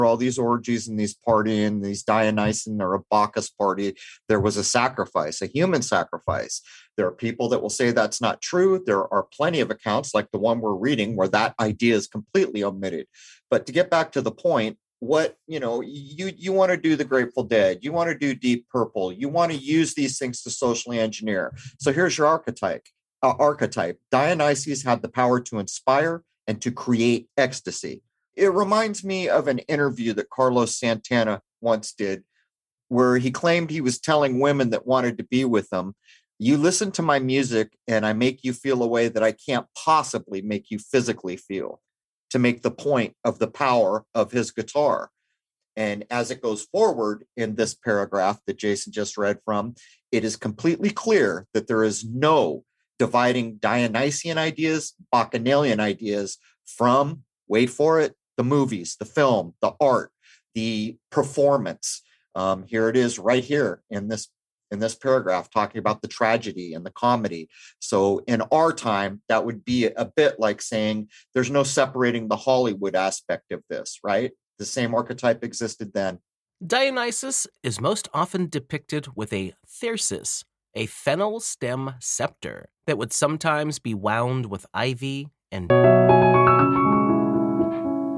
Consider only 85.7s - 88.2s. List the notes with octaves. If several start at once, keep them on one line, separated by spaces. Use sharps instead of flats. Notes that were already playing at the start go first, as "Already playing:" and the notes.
Already playing: B2 C#5
F#3 E5
F#3 G#5
G#5
F#3 C#6
E6
C#3 E6
C#6
G#3
C#6
E4
E4
E4
C#4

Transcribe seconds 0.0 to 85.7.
all these orgies and these partying, these Dionysian or a Bacchus party, there was a sacrifice, a human sacrifice. There are people that will say that's not true. There are plenty of accounts like the one we're reading where that idea is completely omitted. But to get back to the point, what you know you you want to do the grateful dead you want to do deep purple you want to use these things to socially engineer. So here's your archetype uh, archetype. Dionysus had the power to inspire and to create ecstasy. It reminds me of an interview that carlos santana once did where he claimed he was telling women that wanted to be with him you listen to my music and i make you feel a way that i can't possibly make you physically feel to make the point of the power of his guitar. And as it goes forward in this paragraph that Jason just read from, it is completely clear that there is no dividing Dionysian ideas, Bacchanalian ideas from, wait for it, the movies, the film, the art, the performance. Um, here it is right here in this in this paragraph talking about the tragedy and the comedy. So in our time, that would be a bit like saying there's no separating the Hollywood aspect of this, right? The same archetype existed then. Dionysus is most often depicted with a thyrsus, a fennel stem scepter that would sometimes be wound with ivy and